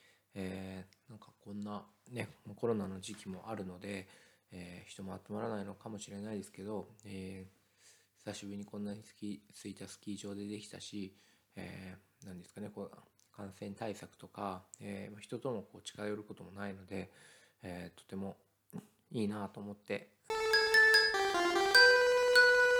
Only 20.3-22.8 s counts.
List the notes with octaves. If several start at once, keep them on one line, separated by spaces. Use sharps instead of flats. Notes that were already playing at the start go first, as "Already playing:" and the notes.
Already playing: A4
G#6
A6
G#6
G4
F4
G4
B4 G6
F#6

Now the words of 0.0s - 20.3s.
えー、なんかこんなねコロナの時期もあるので、えー、人も集まらないのかもしれないですけど、えー、久しぶりにこんなにスキ空いたスキー場でできたし、えー、なんですかねこう感染対策とか、えー、人ともこう近寄ることもないので、えー、とてもいいなと思って